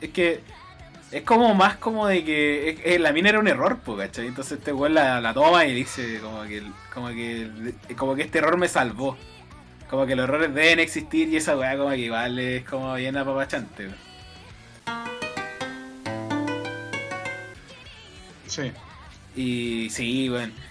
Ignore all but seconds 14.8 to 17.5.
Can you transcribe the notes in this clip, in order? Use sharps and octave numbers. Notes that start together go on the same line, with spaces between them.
A#3
B4
D#5
G4
C4
A2
D4
B4
G5
C#5
F#4
C5